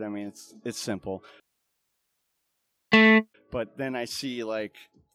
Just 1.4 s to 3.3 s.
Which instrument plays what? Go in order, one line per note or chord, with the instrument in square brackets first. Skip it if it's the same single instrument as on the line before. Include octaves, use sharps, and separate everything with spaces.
[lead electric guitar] A3